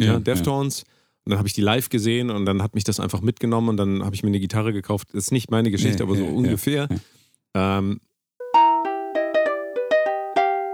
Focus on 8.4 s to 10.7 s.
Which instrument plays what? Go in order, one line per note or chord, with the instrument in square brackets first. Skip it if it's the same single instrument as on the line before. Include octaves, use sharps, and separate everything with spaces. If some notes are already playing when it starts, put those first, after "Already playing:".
Already playing: [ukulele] B4
E4 A#5
G4
E4 D#5
D#5
G4 D5
B4
D#5
G4
G4 F5